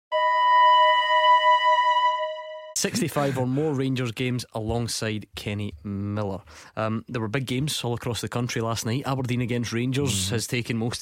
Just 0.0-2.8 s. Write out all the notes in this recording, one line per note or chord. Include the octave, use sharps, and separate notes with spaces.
D#5 B5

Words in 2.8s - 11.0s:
65 or more Rangers games alongside Kenny Miller. Um, there were big games all across the country last night. Aberdeen against Rangers mm. has taken most